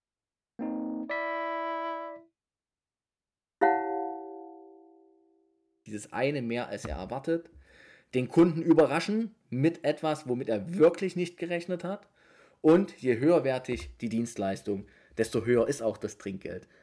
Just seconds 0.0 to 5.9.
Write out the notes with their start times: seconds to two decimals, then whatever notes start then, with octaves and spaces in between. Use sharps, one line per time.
0.59 A#3 C4 D#4
1.10 E4 D5 B6
3.61 E4 G4 C#5 F5 F#5 A5